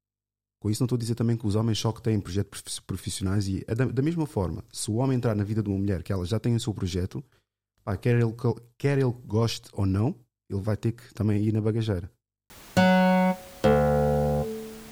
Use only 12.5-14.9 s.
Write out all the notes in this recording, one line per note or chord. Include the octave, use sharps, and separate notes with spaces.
F#3
D2